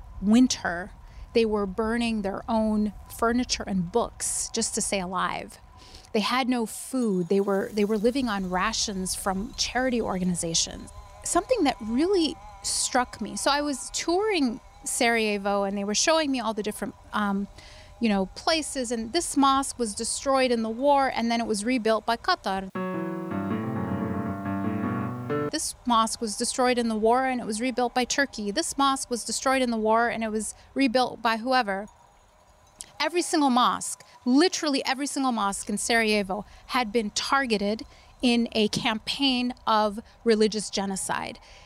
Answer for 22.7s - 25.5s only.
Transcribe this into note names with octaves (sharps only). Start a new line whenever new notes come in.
F#3
E3
G2
A2
C3
F#2
G2
A2
G2
G2
G2
A2
B2
D3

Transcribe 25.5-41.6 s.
This mosque was destroyed in the war and it was rebuilt by Turkey. This mosque was destroyed in the war and it was rebuilt by whoever. Every single mosque literally every single mosque in Sarajevo had been targeted in a campaign of religious genocide.